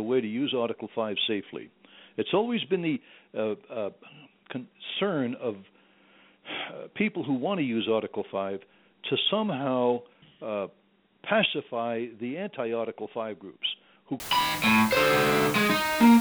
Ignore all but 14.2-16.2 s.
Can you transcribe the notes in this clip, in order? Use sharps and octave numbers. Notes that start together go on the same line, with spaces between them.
D#3 B5
A2
D3 C5
G#3
D#4
A#3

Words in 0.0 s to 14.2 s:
way to use Article 5 safely. It's always been the uh, uh concern of uh, people who want to use Article 5 to somehow uh, pacify the anti Article 5 groups who